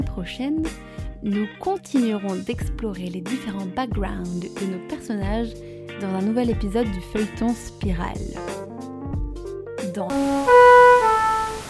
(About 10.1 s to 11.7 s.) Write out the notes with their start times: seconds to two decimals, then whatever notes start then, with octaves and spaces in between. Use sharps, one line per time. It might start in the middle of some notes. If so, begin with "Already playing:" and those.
Already playing: C#4
10.47 B4
11.01 A4